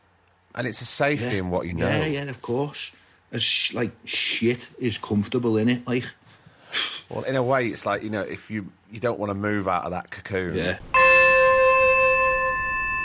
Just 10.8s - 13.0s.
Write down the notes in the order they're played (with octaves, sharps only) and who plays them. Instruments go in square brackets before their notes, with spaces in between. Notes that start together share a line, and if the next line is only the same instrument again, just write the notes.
[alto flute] C5 [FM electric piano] C6 [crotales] A6 E7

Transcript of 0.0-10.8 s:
and it's a safety in what you know. Yeah, yeah, of course. As like shit is comfortable in it, like Well, in a way, it's like you know, if you you don't want to move out of that cocoon, Yeah.